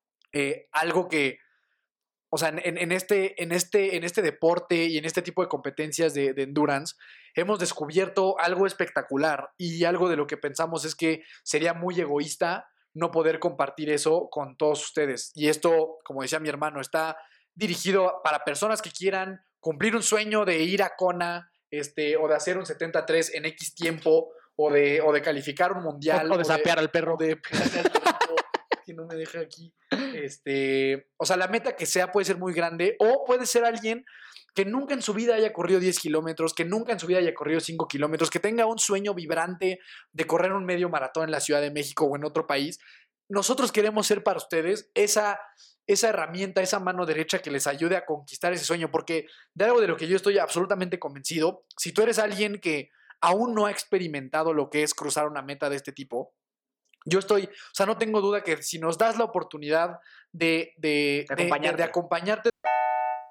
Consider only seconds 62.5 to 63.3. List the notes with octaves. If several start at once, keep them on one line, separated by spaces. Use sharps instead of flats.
D#5 F#5 A5